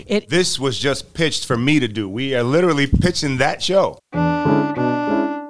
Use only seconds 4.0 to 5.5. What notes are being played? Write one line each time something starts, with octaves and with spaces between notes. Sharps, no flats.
E2 D4
D3 G#3 C#4 E4
B2 D4
G#3 C#4 E4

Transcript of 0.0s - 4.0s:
It this was just pitched for me to do. We are literally pitching that show.